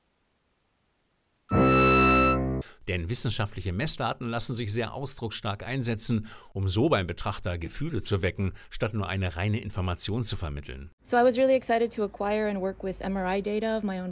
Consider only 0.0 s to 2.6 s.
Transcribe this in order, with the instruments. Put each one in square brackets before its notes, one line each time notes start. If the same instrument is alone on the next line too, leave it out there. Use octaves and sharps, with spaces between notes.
[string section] C2 [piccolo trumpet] E6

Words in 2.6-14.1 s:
Denn wissenschaftliche Messdaten lassen sich sehr ausdrucksstark einsetzen, um so beim Betrachter Gefühle zu wecken, statt nur eine reine Information zu vermitteln. So I was really excited to acquire and work with MRI data of my own